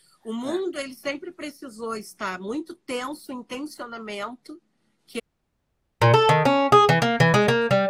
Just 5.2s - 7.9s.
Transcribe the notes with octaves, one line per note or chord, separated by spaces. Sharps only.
A#2
A4
D#3
C#4
G#4
E3
A#3
E3
G#3
A#3
G3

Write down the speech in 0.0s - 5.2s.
O mundo ele sempre precisou estar muito tenso em tensionamento, que